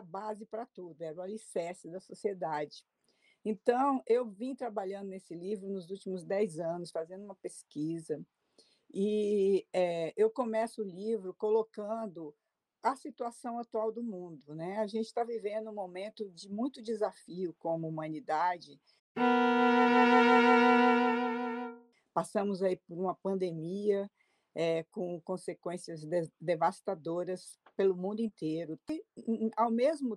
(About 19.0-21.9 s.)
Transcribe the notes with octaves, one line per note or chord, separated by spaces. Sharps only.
B3 A#4